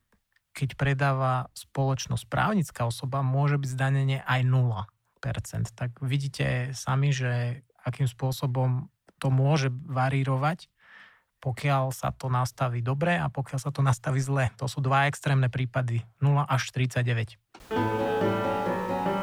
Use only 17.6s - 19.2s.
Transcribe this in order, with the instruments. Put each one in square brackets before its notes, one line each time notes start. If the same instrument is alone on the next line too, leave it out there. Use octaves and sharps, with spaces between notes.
[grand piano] A3
[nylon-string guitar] A2 [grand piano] B3
[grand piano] A3
[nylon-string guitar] F#3 C#4
[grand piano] A3
[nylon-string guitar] A2 [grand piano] G3
[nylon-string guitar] F#3 C#4
[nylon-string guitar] B2 [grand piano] F#3
[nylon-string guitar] F#3 C#4
[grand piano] G3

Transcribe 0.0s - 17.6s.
Keď predáva spoločnosť právnická osoba, môže byť zdanenie aj 0%. Tak vidíte sami, že akým spôsobom to môže varírovať, pokiaľ sa to nastaví dobre a pokiaľ sa to nastaví zle. To sú dva extrémne prípady, 0 až 39.